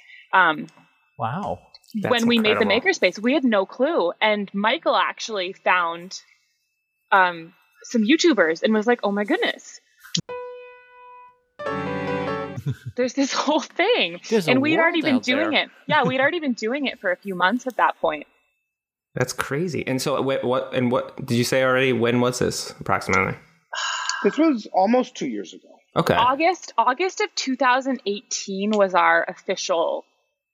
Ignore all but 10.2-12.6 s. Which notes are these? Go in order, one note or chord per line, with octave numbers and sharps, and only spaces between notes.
B4
D5
F#2 D3 G3 C#4 G4 A4 C#5
B4
B4
A4 C#5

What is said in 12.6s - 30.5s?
there's this whole thing." There's and we'd already been doing there. it. Yeah, we'd already been doing it for a few months at that point. That's crazy. And so, what, what? And what did you say already? When was this approximately? This was almost two years ago. Okay. August August of 2018 was our official